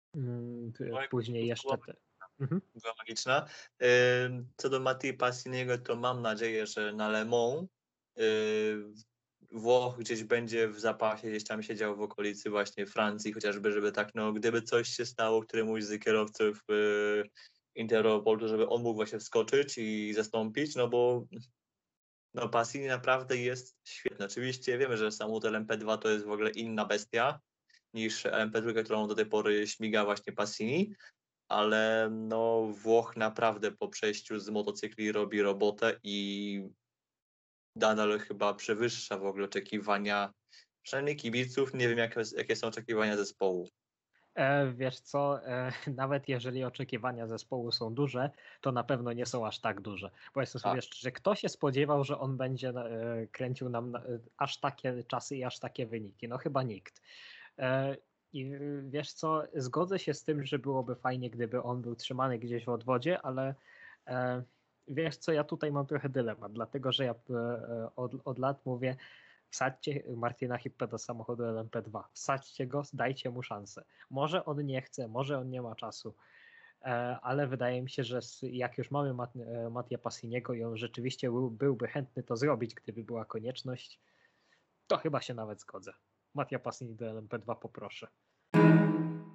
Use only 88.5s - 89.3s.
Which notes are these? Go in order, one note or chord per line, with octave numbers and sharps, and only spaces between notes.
E3 G#3 D#4